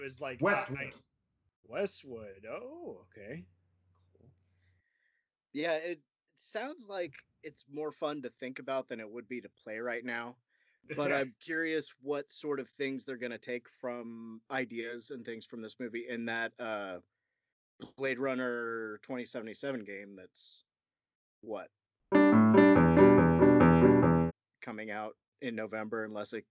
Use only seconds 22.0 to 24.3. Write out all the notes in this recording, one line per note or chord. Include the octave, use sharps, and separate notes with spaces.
G3 D4
A2
G3 D4
E2
B2 G3 D4
E2
B2 G3 D4
E2
B2 G3 D4
E2